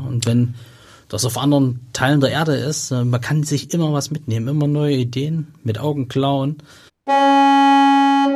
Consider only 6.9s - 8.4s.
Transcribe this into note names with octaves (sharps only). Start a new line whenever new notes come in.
C#4